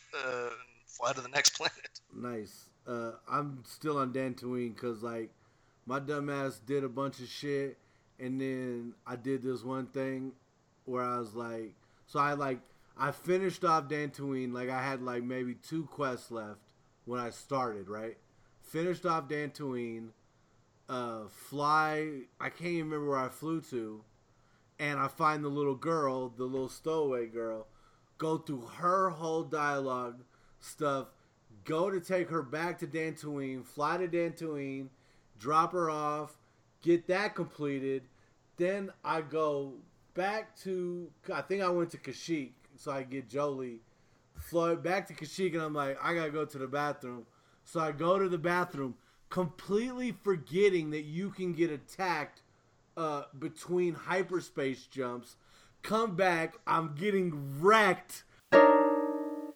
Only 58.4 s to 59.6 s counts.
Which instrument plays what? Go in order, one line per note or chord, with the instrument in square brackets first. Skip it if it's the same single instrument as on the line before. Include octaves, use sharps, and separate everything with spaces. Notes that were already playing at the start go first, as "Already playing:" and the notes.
[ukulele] D4 D#4 A#4 C#5